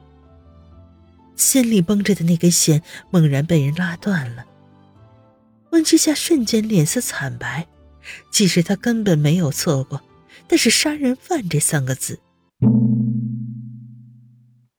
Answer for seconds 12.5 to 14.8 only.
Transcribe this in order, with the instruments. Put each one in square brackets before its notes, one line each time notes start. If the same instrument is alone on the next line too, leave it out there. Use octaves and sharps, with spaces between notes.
[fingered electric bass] B2 G#3 A3 B3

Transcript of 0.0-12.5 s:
心里绷着的那根弦猛然被人拉断了。温之夏瞬间脸色惨白，即使他根本没有错过，但是“杀人犯”这三个字，